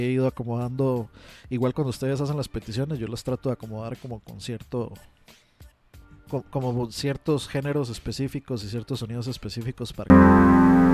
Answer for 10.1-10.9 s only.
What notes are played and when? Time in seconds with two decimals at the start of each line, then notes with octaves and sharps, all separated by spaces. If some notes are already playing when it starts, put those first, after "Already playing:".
Already playing: F2 G3 C4